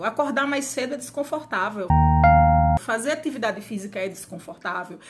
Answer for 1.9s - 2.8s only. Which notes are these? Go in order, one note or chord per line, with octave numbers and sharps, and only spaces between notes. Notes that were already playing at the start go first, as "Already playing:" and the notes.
Already playing: D#2 D#3 A#3 G5 A#5
F5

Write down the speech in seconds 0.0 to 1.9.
Acordar mais cedo é desconfortável.